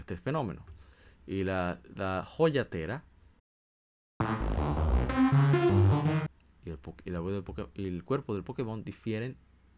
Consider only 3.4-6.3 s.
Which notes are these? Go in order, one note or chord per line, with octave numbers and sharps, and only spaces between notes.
A2
G#1
D2
D#2
B1
C4
C#3
F4
G2
D3
D#3